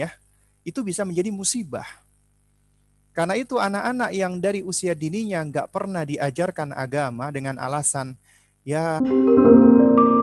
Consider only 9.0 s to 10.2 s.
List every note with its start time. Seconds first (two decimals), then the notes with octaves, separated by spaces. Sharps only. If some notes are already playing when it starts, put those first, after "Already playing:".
Already playing: C4
9.11 G4
9.27 A#4
9.37 C4
9.44 A#3 A#4
9.62 A#4
9.79 D5
9.98 D6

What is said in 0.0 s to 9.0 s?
ya, itu bisa menjadi musibah. Karena itu anak-anak yang dari usia dininya nggak pernah diajarkan agama dengan alasan ya